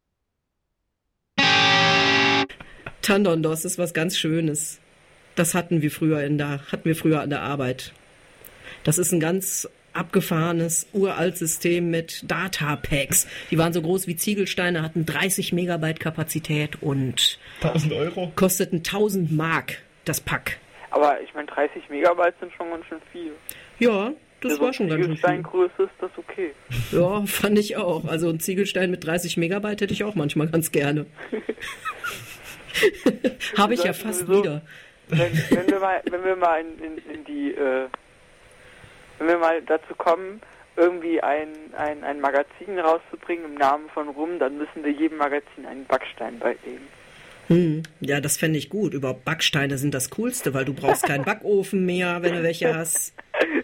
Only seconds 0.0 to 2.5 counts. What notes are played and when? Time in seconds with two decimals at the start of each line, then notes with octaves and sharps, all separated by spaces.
1.39 C#4 G4